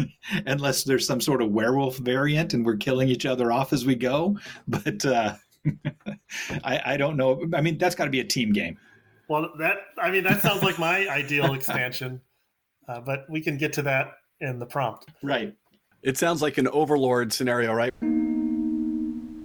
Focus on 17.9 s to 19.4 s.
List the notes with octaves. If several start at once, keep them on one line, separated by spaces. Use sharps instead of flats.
A#3 B3 D#4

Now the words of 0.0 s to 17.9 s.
unless there's some sort of werewolf variant and we're killing each other off as we go. But uh, I, I don't know. I mean, that's got to be a team game. Well, that, I mean, that sounds like my ideal expansion, uh, but we can get to that in the prompt. Right. It sounds like an overlord scenario, right?